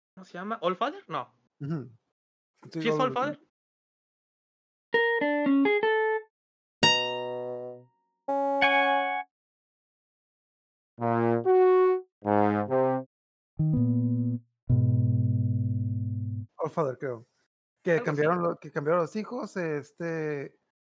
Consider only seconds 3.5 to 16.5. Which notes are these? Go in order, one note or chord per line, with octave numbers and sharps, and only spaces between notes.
A#4
D4
C#4
G#4
A4
B2 A#5
C#4
F#5 G#5 C#6
A#2
F#4
G#2
C3
D#3
A#2 B3
G#2 B2